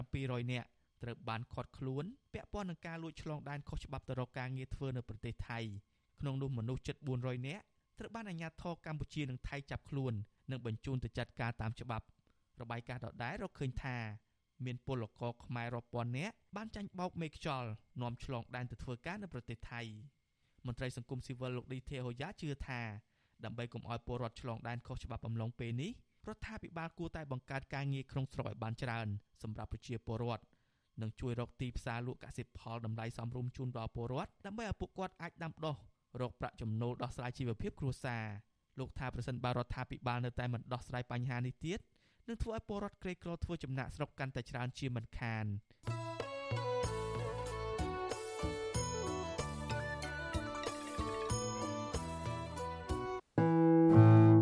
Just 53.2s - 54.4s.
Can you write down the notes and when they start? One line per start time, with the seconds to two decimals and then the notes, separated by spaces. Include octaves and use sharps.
53.38 E3
53.91 A2